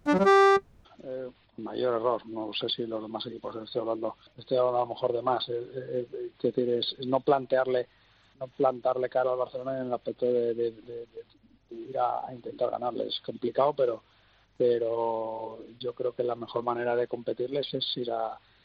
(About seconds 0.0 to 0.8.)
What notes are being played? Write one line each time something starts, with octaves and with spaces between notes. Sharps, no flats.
D4
F#3
G3
G4